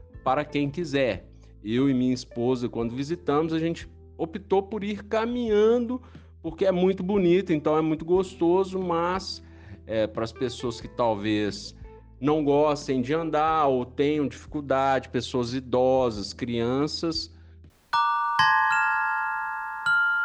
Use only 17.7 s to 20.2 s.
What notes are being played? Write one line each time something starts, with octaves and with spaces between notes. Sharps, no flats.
A#5 D6 F#6
A5 C6 G#6 A#6
F6 E7
F6 F#7